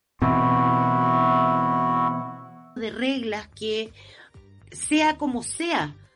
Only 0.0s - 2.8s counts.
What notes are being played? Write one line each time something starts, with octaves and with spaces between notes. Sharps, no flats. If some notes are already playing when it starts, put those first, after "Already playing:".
B2 E3 C4 E4 F#4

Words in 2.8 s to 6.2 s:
de reglas que sea como sea,